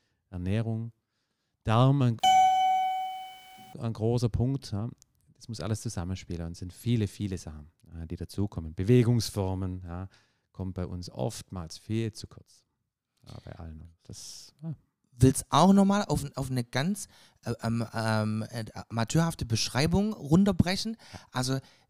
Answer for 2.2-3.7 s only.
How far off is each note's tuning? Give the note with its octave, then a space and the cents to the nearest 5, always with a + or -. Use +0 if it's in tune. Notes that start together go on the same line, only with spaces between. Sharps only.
F#5 +30